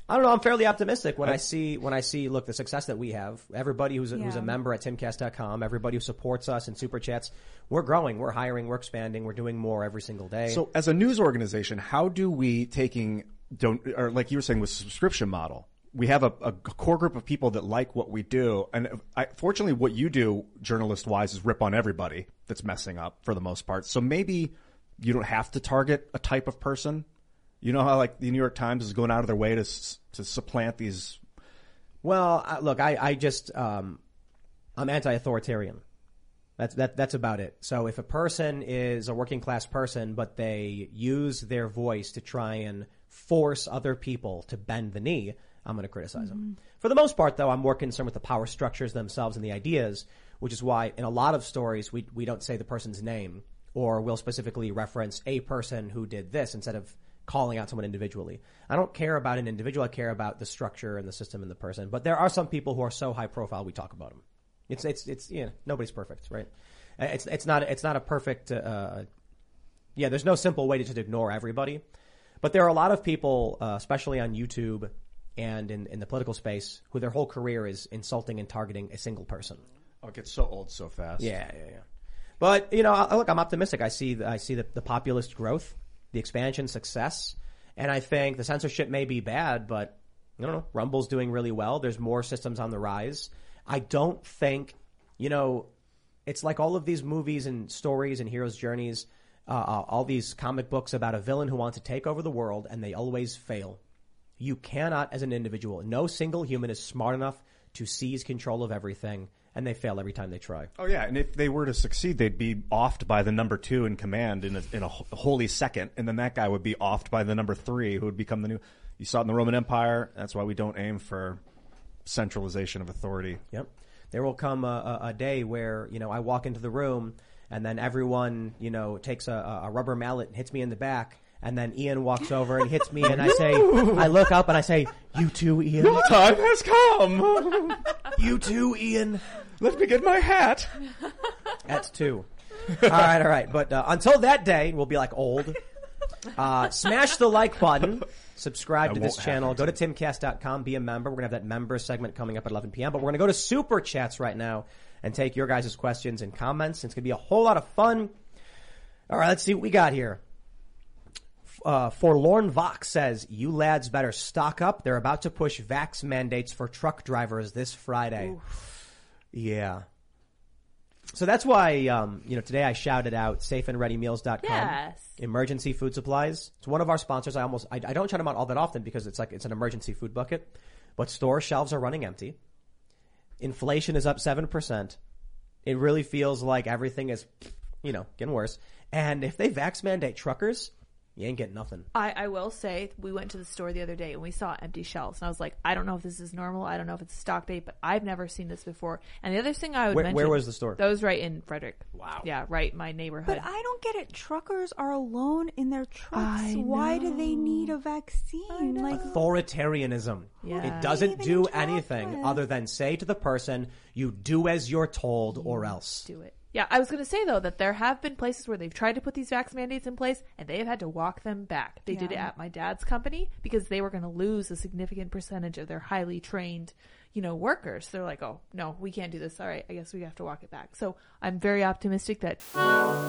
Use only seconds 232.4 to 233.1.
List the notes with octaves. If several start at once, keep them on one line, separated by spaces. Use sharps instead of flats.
D3 G#3 B3 F#4